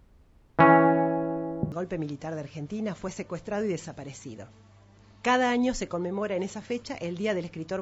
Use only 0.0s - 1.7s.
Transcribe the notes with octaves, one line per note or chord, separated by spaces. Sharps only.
E3 C#4